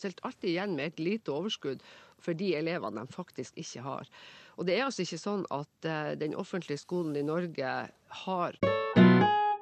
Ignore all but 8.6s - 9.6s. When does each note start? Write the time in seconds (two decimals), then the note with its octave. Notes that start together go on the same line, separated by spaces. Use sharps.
8.63 A4 C#5
8.96 B2 F#3 B3 E4 F4
9.21 G#4